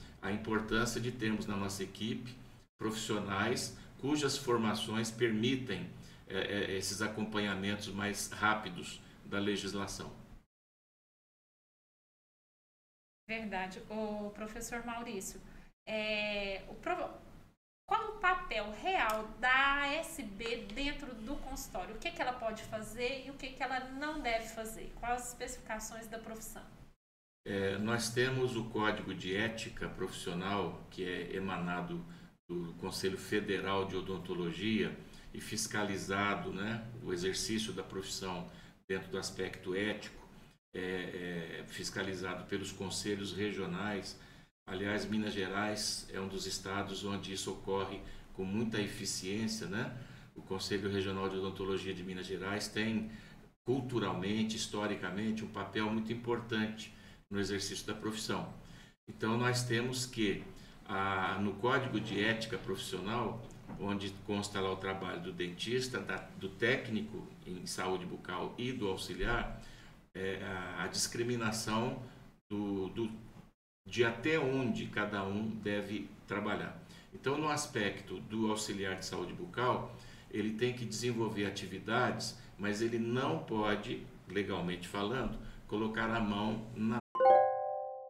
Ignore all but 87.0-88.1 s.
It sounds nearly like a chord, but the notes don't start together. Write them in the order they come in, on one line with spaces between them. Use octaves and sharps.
C6 C5 G5 D5 F#5